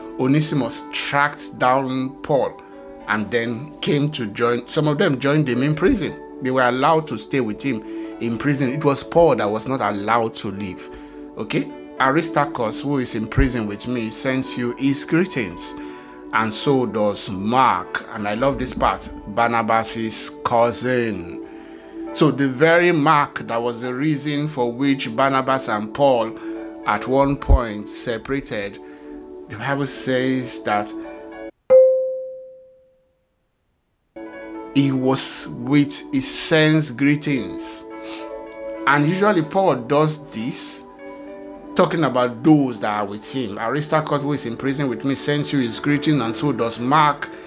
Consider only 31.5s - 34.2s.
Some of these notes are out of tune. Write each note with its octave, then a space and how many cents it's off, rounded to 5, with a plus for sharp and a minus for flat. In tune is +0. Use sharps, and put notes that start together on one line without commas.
C5 -10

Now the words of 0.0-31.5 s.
Onesimus tracked down Paul and then came to join. Some of them joined him in prison. They were allowed to stay with him in prison. It was Paul that was not allowed to leave. Okay? Aristarchus, who is in prison with me, sends you his greetings. And so does Mark. And I love this part Barnabas's cousin. So, the very Mark that was the reason for which Barnabas and Paul at one point separated, the Bible says that